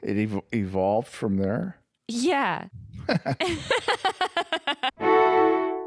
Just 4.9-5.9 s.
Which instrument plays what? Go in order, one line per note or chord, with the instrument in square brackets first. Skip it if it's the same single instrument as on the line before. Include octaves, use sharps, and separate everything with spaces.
[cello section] E4 F#4 A4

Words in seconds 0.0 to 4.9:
it ev- evolved from there. Yeah.